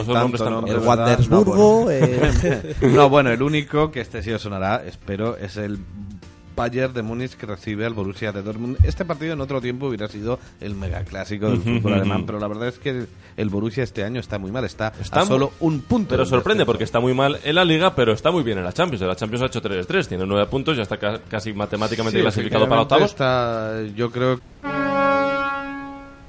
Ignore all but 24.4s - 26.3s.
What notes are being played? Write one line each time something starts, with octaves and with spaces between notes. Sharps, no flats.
G2 D3 G3 C#4